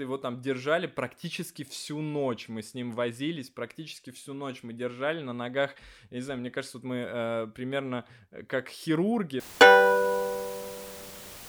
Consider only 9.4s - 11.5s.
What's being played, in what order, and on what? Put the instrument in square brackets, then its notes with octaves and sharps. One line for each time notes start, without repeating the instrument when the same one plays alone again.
[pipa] G3 B4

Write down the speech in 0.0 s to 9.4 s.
его там держали практически всю ночь. Мы с ним возились, практически всю ночь мы держали на ногах. Я не знаю, мне кажется, вот мы э, примерно как хирурги,